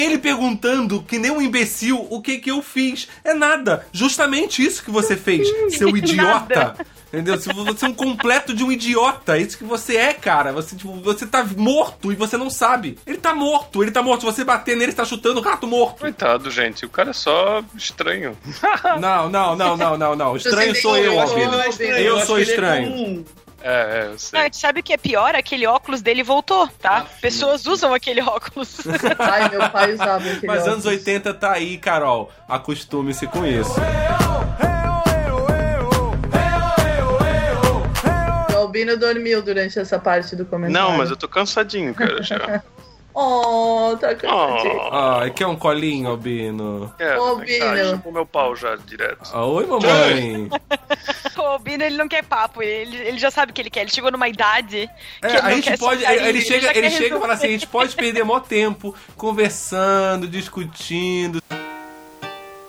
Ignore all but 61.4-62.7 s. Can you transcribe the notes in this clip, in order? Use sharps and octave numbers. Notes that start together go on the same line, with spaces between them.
D#4 F#4 A#4 F#5 G5
G4 D5 A5